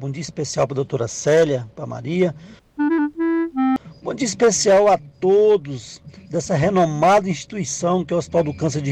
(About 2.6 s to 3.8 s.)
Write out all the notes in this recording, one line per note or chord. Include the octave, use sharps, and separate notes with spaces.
D4
E4
D4
E4
C4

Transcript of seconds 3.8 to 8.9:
Bom dia especial a todos dessa renomada instituição que é o Hospital do Câncer de